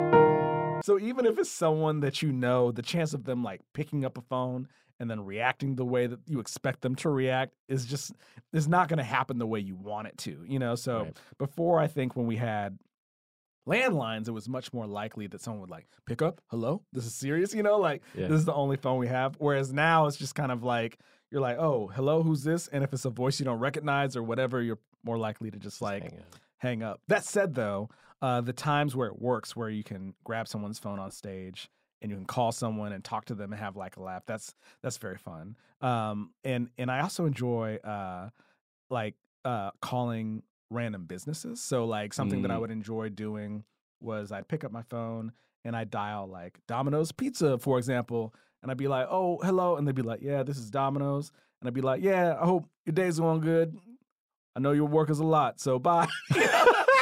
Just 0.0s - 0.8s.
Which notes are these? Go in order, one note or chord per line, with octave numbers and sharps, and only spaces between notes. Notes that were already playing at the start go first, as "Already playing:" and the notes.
Already playing: D#3 F4
D#3 A#4